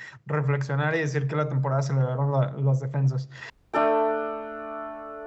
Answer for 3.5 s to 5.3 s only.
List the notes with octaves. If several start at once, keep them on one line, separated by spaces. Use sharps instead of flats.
A3 D4 A4 G5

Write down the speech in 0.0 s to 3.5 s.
reflexionar y decir que la temporada se le dieron la, las defensas.